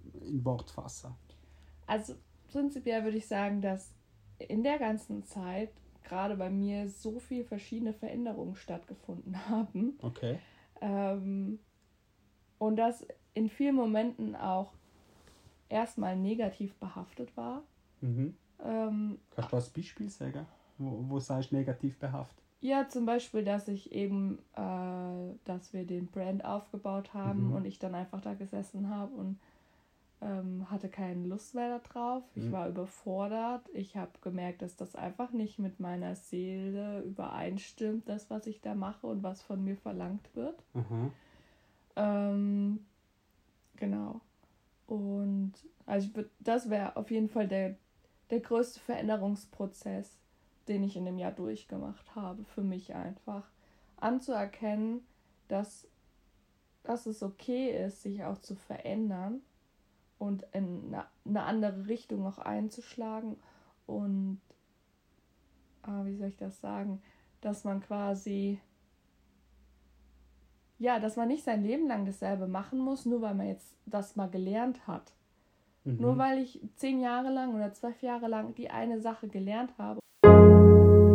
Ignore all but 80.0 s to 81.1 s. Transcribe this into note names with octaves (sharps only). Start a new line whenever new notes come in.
F#2 F3 G#3 G#4